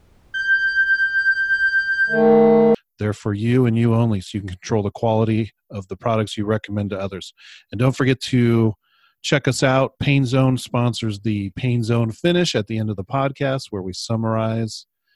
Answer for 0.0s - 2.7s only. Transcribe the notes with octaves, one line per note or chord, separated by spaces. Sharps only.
G6
D#3 A3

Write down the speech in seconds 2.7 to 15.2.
They're for you and you only, so you can control the quality of the products you recommend to others. And don't forget to check us out. Pain Zone sponsors the Pain Zone finish at the end of the podcast, where we summarize